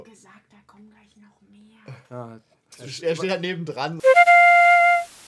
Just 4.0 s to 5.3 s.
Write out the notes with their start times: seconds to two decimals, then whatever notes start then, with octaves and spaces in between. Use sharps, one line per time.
4.04 C5
4.15 F5
4.26 F5